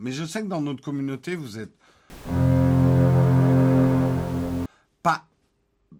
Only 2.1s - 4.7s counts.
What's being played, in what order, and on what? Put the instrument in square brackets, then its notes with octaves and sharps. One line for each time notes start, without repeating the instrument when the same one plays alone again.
[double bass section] F2 C3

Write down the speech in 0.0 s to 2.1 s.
Mais je sais que dans notre communauté, vous êtes